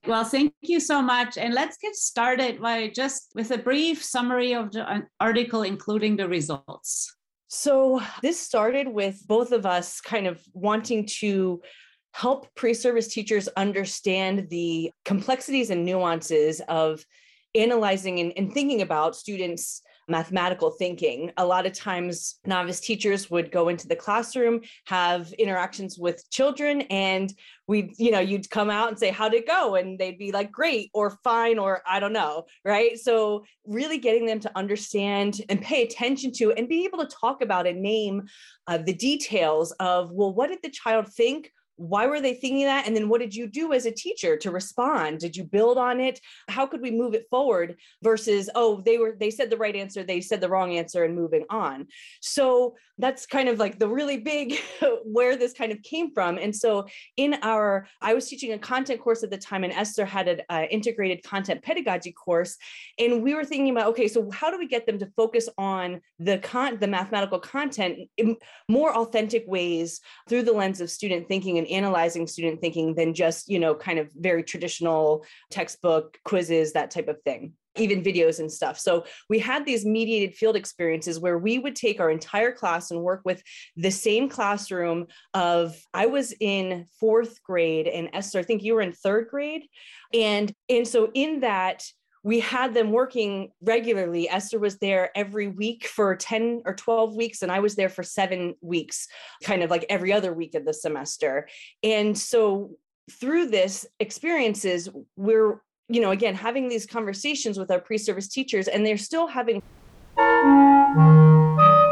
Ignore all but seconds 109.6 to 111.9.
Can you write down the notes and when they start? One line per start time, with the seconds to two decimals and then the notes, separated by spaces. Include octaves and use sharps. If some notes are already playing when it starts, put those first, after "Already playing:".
110.18 E4 A#4 C#5 A5 A#5
110.43 C#4
110.95 D#3
111.57 F#3 D5 D#6